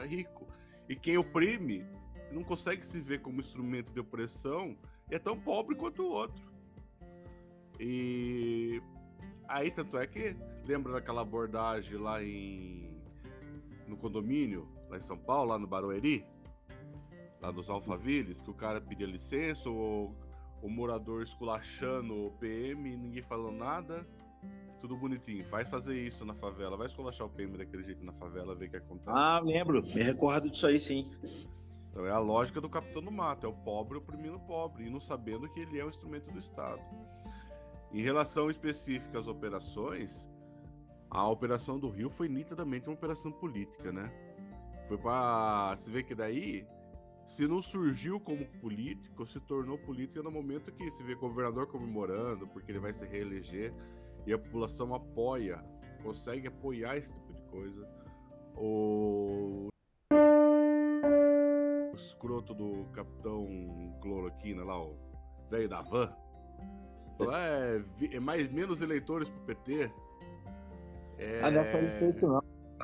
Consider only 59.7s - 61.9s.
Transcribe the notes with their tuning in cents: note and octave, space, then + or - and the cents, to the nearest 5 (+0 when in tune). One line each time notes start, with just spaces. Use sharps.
D4 +25
D4 -25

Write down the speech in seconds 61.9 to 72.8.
escroto do capitão cloroquina lá, o velho da van, falou: é, é mais menos eleitores pro PT. É... Ah, nessa não fez isso não. O